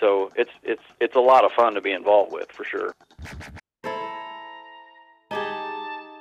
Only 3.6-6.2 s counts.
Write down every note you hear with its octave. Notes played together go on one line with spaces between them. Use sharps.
E4 A4 C5 A#5
D#4 G4 G#4 A5